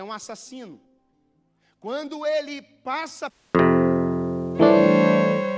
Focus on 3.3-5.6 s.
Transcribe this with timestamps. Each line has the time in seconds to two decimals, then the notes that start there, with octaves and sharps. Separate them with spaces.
3.55 F2 C3
4.59 E3 G3 A3 D4 C5 C#5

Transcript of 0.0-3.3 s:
um assassino. Quando ele passa